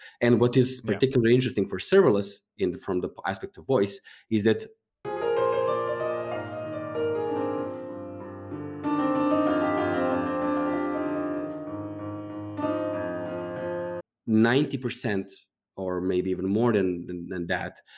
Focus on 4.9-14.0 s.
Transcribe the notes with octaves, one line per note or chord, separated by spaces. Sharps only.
F3 G#4
G#4
A#4
A#2 C5
C5
F3 D5
D5
A#2 D#5
D#5
G#2 F5
D#5
D#3
D5
G#2 A#4
G#4
G#2 D4
C4
F3
G2
G2
D3
D#3 D4
C4
D#3 D4
D#4
F2 F4
G4
F2 F4
C4
F2 D4
C4
F2 D4
F4
G4
F3 F4
D#4
D3
D#4
D#3
G#2
G#2
G#2
D4
F3 D#4
F2
F3
F3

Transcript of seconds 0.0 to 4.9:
and what is particularly yeah. interesting for serverless in from the aspect of voice is that